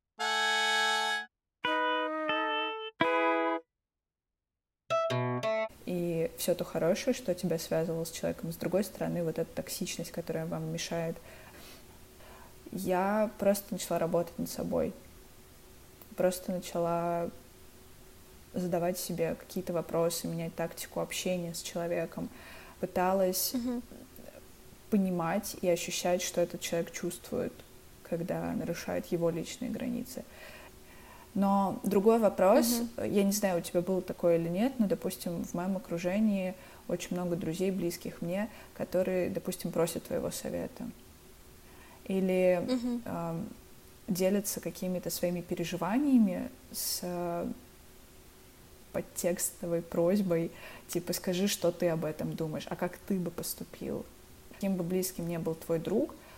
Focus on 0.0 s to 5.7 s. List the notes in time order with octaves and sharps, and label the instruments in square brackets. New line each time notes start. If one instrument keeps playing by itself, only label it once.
[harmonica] A3 F#5 G#5
[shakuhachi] D#4 [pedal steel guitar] B4
[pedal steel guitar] A4
[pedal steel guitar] E4 G#4 [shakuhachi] B4
[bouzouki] E5
B2
A3